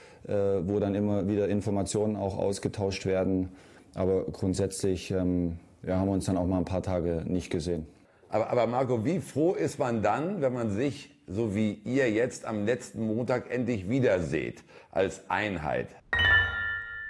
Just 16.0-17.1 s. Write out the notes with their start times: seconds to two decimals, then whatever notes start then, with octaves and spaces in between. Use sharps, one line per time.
16.13 A#6
16.19 F#7
16.25 A6
16.31 F6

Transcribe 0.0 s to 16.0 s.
äh, wo dann immer wieder Informationen auch ausgetauscht werden. Aber grundsätzlich ähm, ja, haben wir uns dann auch mal ein paar Tage nicht gesehen. Aber, aber Marco, wie froh ist man dann, wenn man sich so wie ihr jetzt am letzten Montag endlich wieder seht, als Einheit.